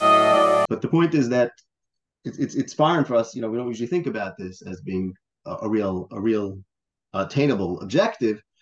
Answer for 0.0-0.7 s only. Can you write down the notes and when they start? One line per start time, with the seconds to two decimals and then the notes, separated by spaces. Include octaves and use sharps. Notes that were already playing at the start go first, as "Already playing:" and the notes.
Already playing: A2 F#3 D#5
0.30 A2 F#3 D5